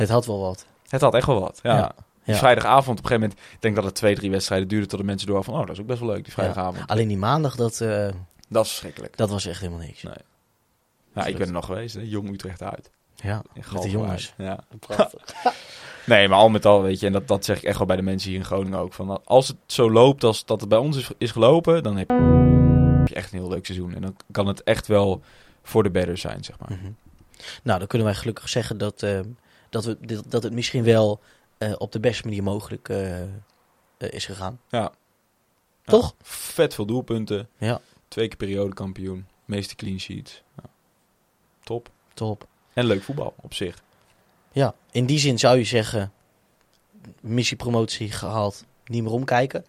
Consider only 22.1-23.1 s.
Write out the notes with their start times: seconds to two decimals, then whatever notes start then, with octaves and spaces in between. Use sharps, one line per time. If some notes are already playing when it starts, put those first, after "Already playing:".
Already playing: B3
22.19 F#1 E2 B2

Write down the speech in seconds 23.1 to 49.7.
je echt een heel leuk seizoen. En dan kan het echt wel voor de better zijn, zeg maar. Mhm. Nou, dan kunnen wij gelukkig zeggen dat, eh, dat, we, dit- dat het misschien wel eh, op de beste manier mogelijk eh, eh, is gegaan. Ja. Toch? Ja, vet veel doelpunten. Ja. Twee keer periodekampioen. Meeste clean sheets. Ja. Top. Top. En leuk voetbal op zich. Ja, in die zin zou je zeggen, missiepromotie gehaald, niet meer omkijken.